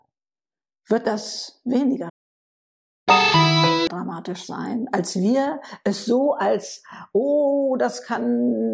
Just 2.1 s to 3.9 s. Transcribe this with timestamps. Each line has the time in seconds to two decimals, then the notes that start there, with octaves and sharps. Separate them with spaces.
3.09 G3 G#4 A4 F#5 A#5 D#6 E7
3.34 D#3 E4 B5
3.64 B4